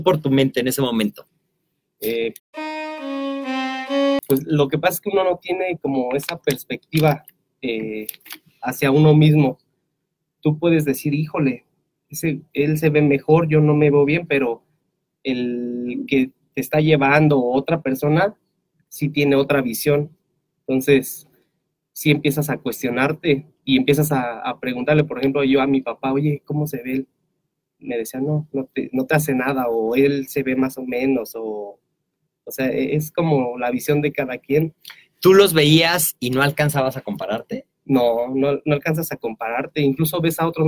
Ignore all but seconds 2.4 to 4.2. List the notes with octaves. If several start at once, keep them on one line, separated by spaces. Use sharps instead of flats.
D#4
C#4
C4
C#4